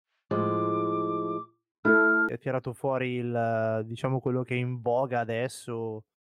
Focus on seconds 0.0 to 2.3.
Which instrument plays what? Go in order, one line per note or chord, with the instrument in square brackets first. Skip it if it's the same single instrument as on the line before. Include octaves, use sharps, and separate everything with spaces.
[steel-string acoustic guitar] A2 F3 G#3 [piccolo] D6
[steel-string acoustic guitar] A3 [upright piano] E4 A4 [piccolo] F6